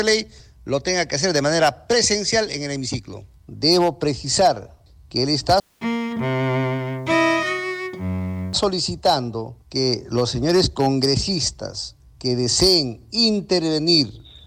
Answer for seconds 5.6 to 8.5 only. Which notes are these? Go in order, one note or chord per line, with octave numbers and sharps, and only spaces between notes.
A#3
C3
E4 D#5
F#4
F#2